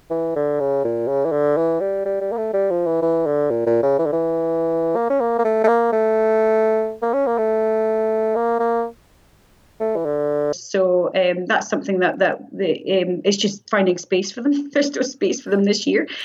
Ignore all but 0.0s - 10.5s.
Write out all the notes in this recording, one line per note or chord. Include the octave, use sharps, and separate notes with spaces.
E3
D3
C#3
A#2
C#3
E3
D3
E3
G3
G3
G3
A#3
A3
G3
F3
E3
E3
D3
A#2
A#2
C#3
E3
D3
E3
A#3
C#4
A#3
A#3
A3
A3
A#3
A3
A#3
C#4
A#3
A3
A#3
A#3
A3
E3
D3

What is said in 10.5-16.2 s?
So um, that's something that that the, um, it's just finding space for them. There's no space for them this year,